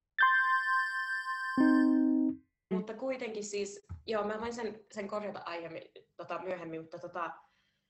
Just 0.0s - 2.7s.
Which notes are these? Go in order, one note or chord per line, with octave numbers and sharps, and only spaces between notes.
C6 G6 A6
C4 D#4